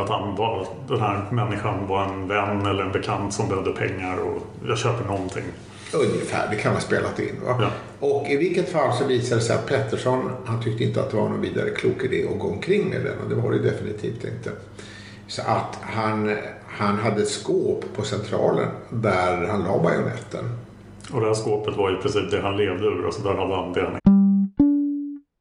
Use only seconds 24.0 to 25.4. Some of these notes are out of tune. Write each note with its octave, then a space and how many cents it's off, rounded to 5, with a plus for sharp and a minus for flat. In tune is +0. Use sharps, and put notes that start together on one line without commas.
G3 +10
D4 -35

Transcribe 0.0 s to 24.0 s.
att han var, den här människan var en vän eller en bekant som behövde pengar och jag köper någonting. Ungefär, det kan man spelat in. Va? Ja. Och i vilket fall så visade det sig att Pettersson, han tyckte inte att det var någon vidare klok idé att gå omkring med den och det var det definitivt inte. Så att han, han hade ett skåp på Centralen där han la bajonetten. Och det här skåpet var i princip det han levde ur. Alltså där hade han det han